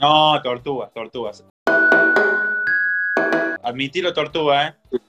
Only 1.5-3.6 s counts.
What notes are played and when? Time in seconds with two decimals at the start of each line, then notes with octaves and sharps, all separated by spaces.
1.67 E3 F#6
1.92 E3
2.16 G#3
2.67 G#6
3.17 E3
3.33 E3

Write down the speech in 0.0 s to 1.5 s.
No, tortugas, tortugas.